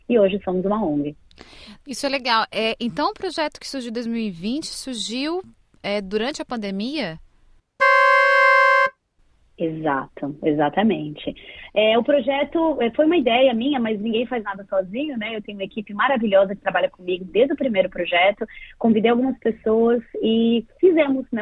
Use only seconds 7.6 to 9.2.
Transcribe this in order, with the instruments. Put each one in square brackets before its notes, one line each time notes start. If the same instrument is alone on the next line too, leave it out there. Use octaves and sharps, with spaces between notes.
[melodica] C5 C#5 C6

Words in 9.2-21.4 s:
Exato, exatamente. É, o projeto é, foi uma ideia minha, mas ninguém faz nada sozinho, né? Eu tenho uma equipe maravilhosa que trabalha comigo desde o primeiro projeto. Convidei algumas pessoas e fizemos, né?